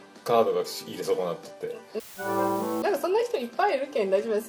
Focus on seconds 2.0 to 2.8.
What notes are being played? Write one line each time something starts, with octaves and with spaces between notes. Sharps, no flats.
A2 G3 F#5
D5
C5
A2 E3 A3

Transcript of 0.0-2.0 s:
カードが入れ損なってて。